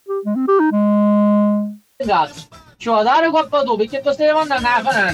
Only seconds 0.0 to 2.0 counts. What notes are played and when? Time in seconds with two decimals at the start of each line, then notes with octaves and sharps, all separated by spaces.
0.09 G4
0.25 G#3
0.36 C4
0.48 G4
0.60 D#4
0.72 G#3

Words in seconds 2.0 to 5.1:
in cazzo. Ci vuoi dare colpa tu perché tu stai mandando a fare.